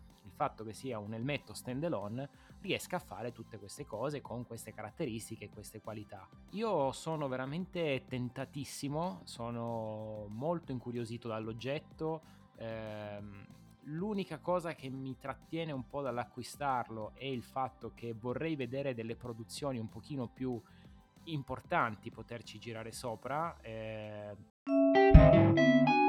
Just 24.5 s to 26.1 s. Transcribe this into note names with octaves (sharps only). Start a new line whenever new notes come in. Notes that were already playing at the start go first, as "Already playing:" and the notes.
C#4 E5
G4
D3 D#3 C4 D#5 E5
G#2 F#3 E4
B3 C4 E5
D4 F#4 G#5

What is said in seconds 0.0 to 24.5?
il fatto che sia un elmetto standalone riesca a fare tutte queste cose con queste caratteristiche queste qualità. Io sono veramente tentatissimo, sono molto incuriosito dall'oggetto. Ehm, l'unica cosa che mi trattiene un po' dall'acquistarlo è il fatto che vorrei vedere delle produzioni un pochino più importanti poterci girare sopra, eh,